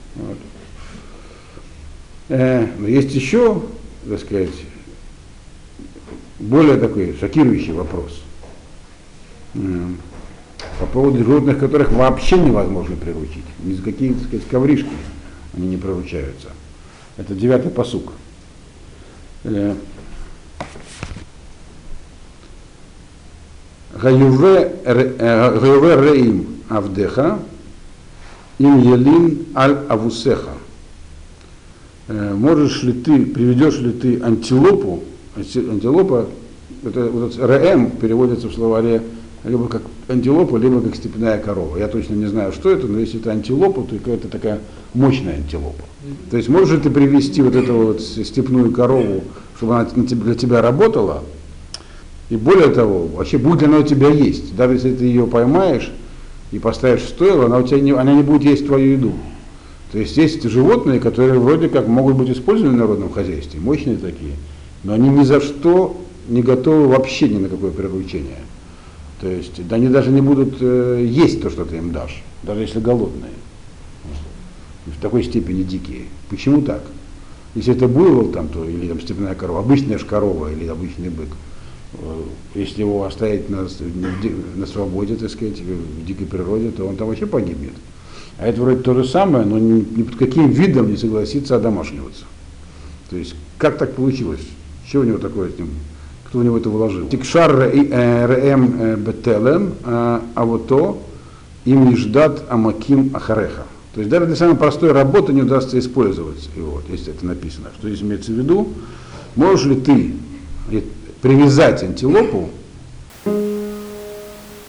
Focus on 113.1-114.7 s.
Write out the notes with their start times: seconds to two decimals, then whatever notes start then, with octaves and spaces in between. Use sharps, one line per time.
113.26 G#3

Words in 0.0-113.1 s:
Вот. Э, но есть еще, так сказать, более такой шокирующий вопрос. Э, по поводу животных, которых вообще невозможно приручить. Ни за какие, так сказать, ковришки они не приручаются. Это девятый посук. Э, Гаюве реим авдеха им елин аль авусеха. Э, можешь ли ты, приведешь ли ты антилопу, антилопа, это вот РМ переводится в словаре либо как антилопа, либо как степная корова. Я точно не знаю, что это, но если это антилопа, то это такая мощная антилопа. То есть можешь ты привести вот эту вот степную корову, чтобы она для тебя работала, и более того, вообще будет ли она у тебя есть. Даже если ты ее поймаешь и поставишь в стойло, она, у тебя не, она не будет есть твою еду. То есть есть животные, которые вроде как могут быть использованы в народном хозяйстве, мощные такие, но они ни за что не готовы вообще ни на какое приручение. То есть да, они даже не будут э, есть то, что ты им дашь, даже если голодные. В такой степени дикие. Почему так? Если это буйвол там, то, или там степная корова, обычная же корова или обычный бык, э, если его оставить на, на свободе, так сказать, в дикой природе, то он там вообще погибнет. А это вроде то же самое, но ни, ни под каким видом не согласится одомашниваться. То есть, как так получилось? Что у него такое с ним кто в него это вложил. Тикшар РМ э, Бетелем, э, а вот то им не ждат Амаким Ахареха. То есть даже для самой простой работы не удастся использовать его, если это написано. Что здесь имеется в виду? Можешь ли ты привязать антилопу